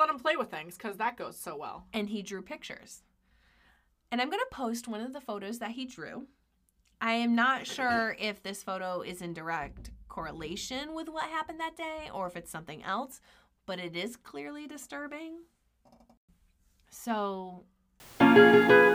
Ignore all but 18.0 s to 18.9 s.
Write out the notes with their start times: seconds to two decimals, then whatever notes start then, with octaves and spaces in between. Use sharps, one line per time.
18.20 F3 A#3 C#4 F4
18.36 F4 G#4
18.53 F4 G#4
18.69 G#4 B4